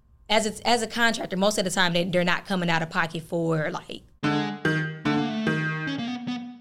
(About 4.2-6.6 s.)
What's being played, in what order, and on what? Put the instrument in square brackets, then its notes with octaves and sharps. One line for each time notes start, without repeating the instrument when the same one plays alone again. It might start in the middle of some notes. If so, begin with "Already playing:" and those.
[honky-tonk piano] D3 [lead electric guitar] G#3
[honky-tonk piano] D#3
[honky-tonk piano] D3 [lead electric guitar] A3
[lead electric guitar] A#3
A3
[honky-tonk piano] D#3
[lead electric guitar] C#4
A#3
B3
B3